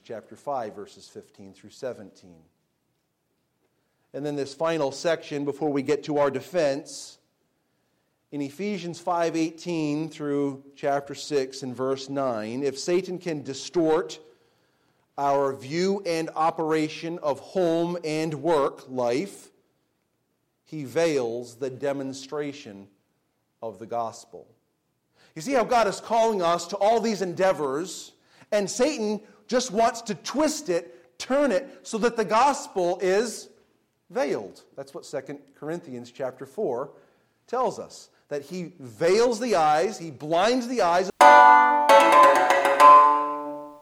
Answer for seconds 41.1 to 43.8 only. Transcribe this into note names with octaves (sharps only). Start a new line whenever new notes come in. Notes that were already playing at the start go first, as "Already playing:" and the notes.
B3 D4
A3 C#4
E3
D3
C#3
B2
C#3
C#3
D3